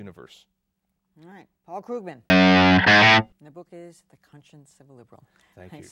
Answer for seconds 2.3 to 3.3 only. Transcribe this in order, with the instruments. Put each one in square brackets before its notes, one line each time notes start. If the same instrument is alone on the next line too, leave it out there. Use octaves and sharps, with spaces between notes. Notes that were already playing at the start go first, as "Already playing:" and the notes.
Already playing: [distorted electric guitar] F#2
G#2
A2